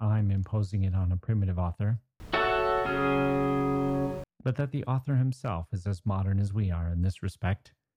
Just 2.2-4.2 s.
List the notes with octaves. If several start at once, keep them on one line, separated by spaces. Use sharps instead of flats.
F#4 A4 C#5 E5 F#5
C#3 F#3 G#4 F6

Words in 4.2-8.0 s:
but that the author himself is as modern as we are in this respect.